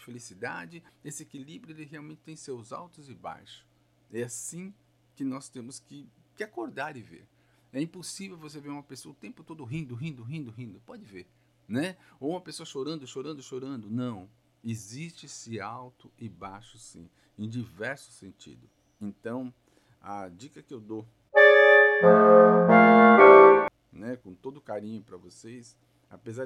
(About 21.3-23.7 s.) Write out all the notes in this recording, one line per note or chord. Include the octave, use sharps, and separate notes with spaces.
G#4 C#5 D5
G#2 F3 A3
A#2 A3 F5
E2 G3 D4 G4 C5 C#6